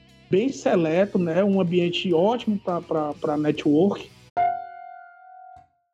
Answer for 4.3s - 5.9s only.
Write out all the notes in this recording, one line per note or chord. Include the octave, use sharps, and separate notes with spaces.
F5 F#5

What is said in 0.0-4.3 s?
bem seleto, né? Um ambiente ótimo para network.